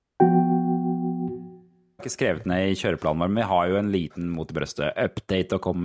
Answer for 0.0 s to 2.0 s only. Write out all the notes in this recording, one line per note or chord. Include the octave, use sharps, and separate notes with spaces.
F3 B3 F#4 G5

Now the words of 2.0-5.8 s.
jeg ikke skrevet ned i kjøreplanen vår, men vi har jo en liten mot i brøstet-update å komme